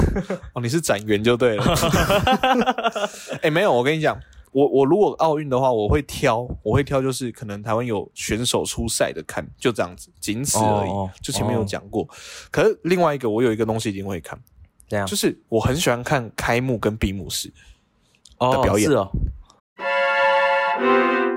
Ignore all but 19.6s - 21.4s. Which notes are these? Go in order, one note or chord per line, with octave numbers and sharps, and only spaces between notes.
C#5 F5 A5 B5
B3 C4 F4 G4 C5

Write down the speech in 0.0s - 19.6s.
哦，你是展员就对了。哎、没有，我跟你讲，我我如果奥运的话，我会挑，我会挑，就是可能台湾有选手出赛的看，就这样子，仅此而已。就前面有讲过。可是另外一个，我有一个东西一定会看，这样就是我很喜欢看开幕跟闭幕式，哦的表演是哦，